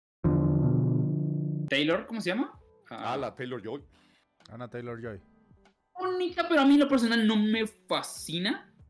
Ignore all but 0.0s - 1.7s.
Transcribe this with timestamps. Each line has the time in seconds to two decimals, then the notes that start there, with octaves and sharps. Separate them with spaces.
0.24 E2 D3 F3
0.63 B2